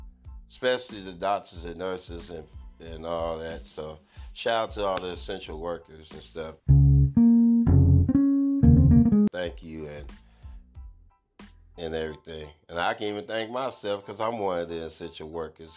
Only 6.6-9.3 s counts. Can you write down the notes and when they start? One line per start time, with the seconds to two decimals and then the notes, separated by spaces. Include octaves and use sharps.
6.69 C#2 C#3
7.17 A#3
7.66 F1 F2 C#3
8.09 C4
8.15 C#4
8.63 F1 D#2 C#3 A#3
8.76 C4
8.91 A#3
9.05 A#3
9.12 G#3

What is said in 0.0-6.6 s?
especially the doctors and nurses and and all that. So shout out to all the essential workers and stuff.